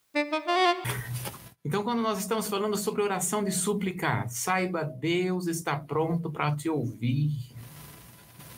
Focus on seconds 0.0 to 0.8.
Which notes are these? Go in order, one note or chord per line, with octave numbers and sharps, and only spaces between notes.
D4
D#4
F4
F#4
F4